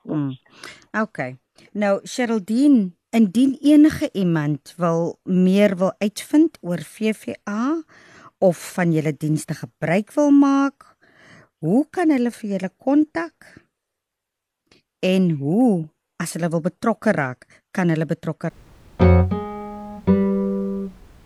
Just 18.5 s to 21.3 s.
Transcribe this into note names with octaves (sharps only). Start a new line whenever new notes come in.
F2 E4 F#4 A4 C#5 F#5
G#3
G3 B4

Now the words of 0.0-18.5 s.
voort. Mm. Okay. Nou Sheraldine Indien enige iemand wil meer wil uitvind oor VVA of van julle dienste gebruik wil maak, hoe kan hulle vir julle kontak? En hoe as hulle wil betrokke raak, kan hulle betrokke